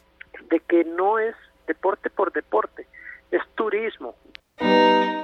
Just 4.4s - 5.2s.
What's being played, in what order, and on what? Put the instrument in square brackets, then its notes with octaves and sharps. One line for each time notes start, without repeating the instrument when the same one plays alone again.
[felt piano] G3 B3 B4 [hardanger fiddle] D#4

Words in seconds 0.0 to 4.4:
de que no es deporte por deporte, es turismo,